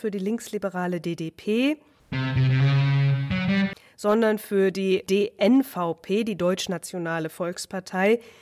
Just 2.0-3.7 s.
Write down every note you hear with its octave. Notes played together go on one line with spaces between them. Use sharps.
C3
C3
C3
C#3
F#3
G3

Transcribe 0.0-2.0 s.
für die linksliberale DDP,